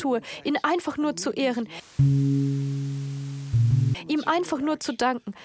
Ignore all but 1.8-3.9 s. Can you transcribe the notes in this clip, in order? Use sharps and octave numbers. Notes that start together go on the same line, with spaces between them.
C#3
A#2
C#3